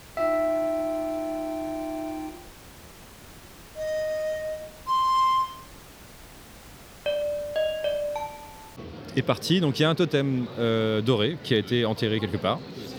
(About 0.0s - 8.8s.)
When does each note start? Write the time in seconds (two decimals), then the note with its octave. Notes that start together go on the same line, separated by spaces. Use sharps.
0.17 D#4 F4 E5 G5
3.76 D#5
4.87 C6
7.06 D5
7.56 D#5
7.84 D5
8.16 A5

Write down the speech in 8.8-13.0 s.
est partie. Donc il y a un totem euh, doré qui a été enterré quelque part.